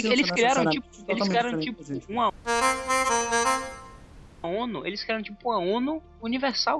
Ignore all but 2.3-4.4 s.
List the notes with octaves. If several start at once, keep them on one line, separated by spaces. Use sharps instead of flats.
A#3
C4
C4
C4
A#3
A#3
C4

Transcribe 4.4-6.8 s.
ONU, eles criaram tipo uma ONU universal,